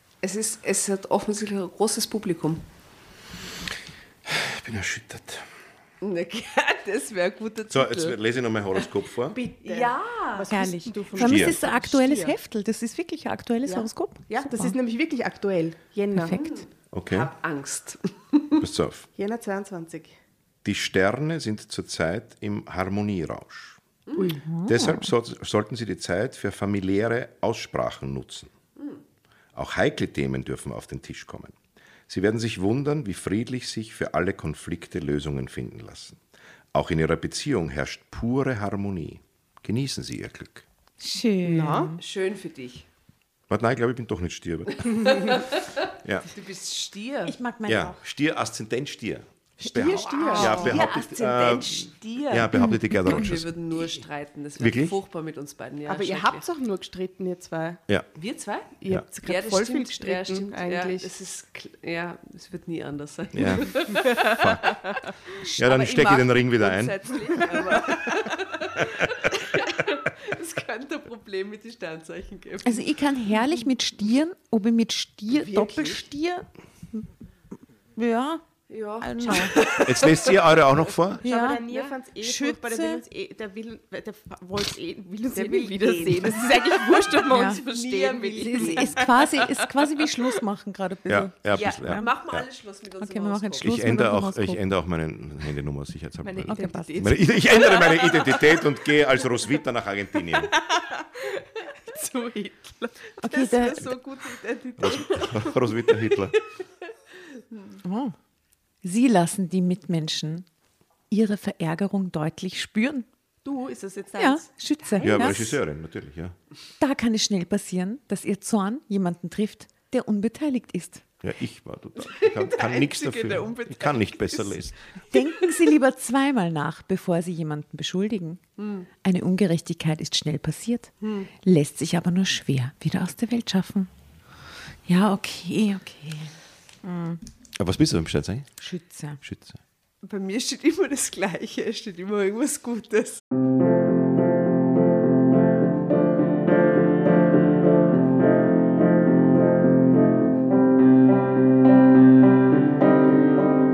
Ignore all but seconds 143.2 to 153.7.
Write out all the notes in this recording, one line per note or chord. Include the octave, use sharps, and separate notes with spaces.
C3
F3 A3
C3
F3 A3
C3
F3 A3
C3
F3 A3
D3
F3 A3 D4
D3
F3 A3 D4
D3
F3 A3 D4
D3
F3 A3 D4
C3
F3 A3 D#4
C3
F3 A3 D#4
C3
F3 A3 D#4
C3
F3 A3 D#4
C3
G3 C4
C3
G3 C4
C3
G3 C4
C3
G3 C4
D3
G3 C4 D#4
D3
G3 C4 D#4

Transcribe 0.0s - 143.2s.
Es, ist, es hat offensichtlich ein großes Publikum. Ich bin erschüttert. Na, Das wäre ein guter So, Titel. jetzt lese ich noch mein Horoskop vor. Bitte. Ja, Was Herrlich. du Vor von allem Stier. ist es ein aktuelles Stier. Heftel. Das ist wirklich ein aktuelles Ja. Horoskop. Ja, das Super. ist nämlich wirklich aktuell. Jänner. perfekt. Okay, hab Angst. pass auf. Jänner 22. Die Sterne sind zurzeit im Harmonierausch. Deshalb so, sollten Sie die Zeit für familiäre Aussprachen nutzen. Auch heikle Themen dürfen auf den Tisch kommen. Sie werden sich wundern, wie friedlich sich für alle Konflikte Lösungen finden lassen. Auch in Ihrer Beziehung herrscht pure Harmonie. Genießen Sie Ihr Glück. Schön. Na? Schön für dich. Warte, nein, ich glaube, ich bin doch nicht Stier. ja, Du bist Stier. Ich mag meine ja auch. Stier, Aszendent Stier. Stier, Behau- Stier. Ja, Stier, behauptet, Aszendent äh, Stier. ja, behauptet die Gerda Wir Rogers. würden nur streiten. Das wäre Wirklich? furchtbar mit uns beiden. Ja, Aber ihr habt auch nur gestritten, ihr zwei. Ja. Wir zwei? Ihr Ja. habt gerade Ja, das voll stimmt. viel gestritten ja, stimmt. eigentlich. Ja, das ist, ja, es wird nie anders sein. Ja. Ja, dann stecke ich den Ring wieder ein. Es könnte ein Problem mit den Sternzeichen geben. Also ich kann herrlich mit Stieren, ob ich mit Stier, Wirklich? Doppelstier, ja, ja. Know. Jetzt lest ihr eure auch noch vor? Aber Ja. der Nier fand es eh Schütze. furchtbar, der will uns eh, der will, der wollte eh, will uns Der eh will wiedersehen. Das ist eigentlich wurscht, ob wir Ja. uns verstehen. Nier will. Es ist quasi, ist quasi wie Schluss machen gerade ein Ja, bisschen. ja, ein Ja, bisschen, ja. machen wir Ja. alle Schluss mit unserem Okay, wir machen jetzt. Schluss. Ich ändere, auch, ich ändere auch meine Handynummer sicherheitshalber. Meine Okay, passt. Ich ändere meine Identität und gehe als Roswitha nach Argentinien. zu Hitler. Okay, Das der, wäre so gute Identität. Roswitha Hitler. oh. Sie lassen die Mitmenschen ihre Verärgerung deutlich spüren. Du, ist das jetzt Ja, deins? Schütze. Ja, aber Ja. Regisseurin, natürlich, ja. Da kann es schnell passieren, dass ihr Zorn jemanden trifft, der unbeteiligt ist. Ja, ich war total. Ich kann, kann nichts dafür. Ich kann nicht besser lesen. Denken Sie lieber zweimal nach, bevor Sie jemanden beschuldigen. Eine Ungerechtigkeit ist schnell passiert, lässt sich aber nur schwer wieder aus der Welt schaffen. Ja, okay, okay. Aber was bist du beim Sternzeichen? Schütze. Schütze. Bei mir steht immer das Gleiche, es steht immer irgendwas Gutes.